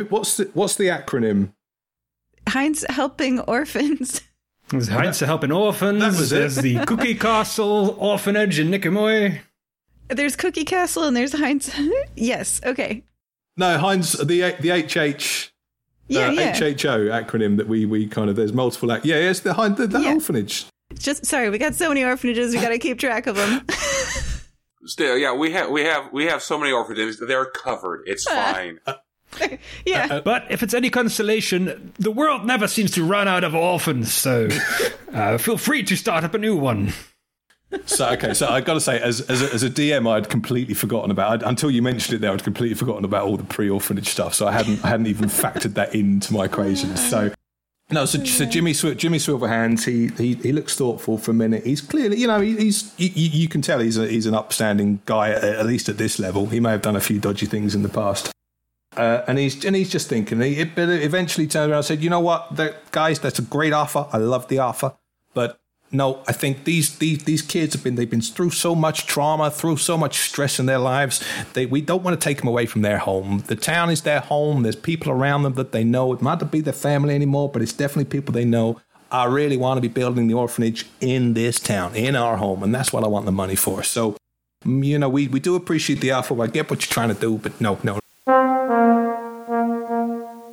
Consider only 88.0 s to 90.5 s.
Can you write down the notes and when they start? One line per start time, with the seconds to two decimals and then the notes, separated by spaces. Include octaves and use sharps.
88.28 C4
88.69 A#3
89.49 A#3
89.89 A#3